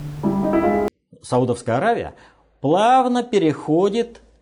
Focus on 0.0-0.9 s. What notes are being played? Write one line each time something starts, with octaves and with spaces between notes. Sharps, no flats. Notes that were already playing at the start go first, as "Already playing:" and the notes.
Already playing: D3
G3 E4
D#4
E4
G#3 F4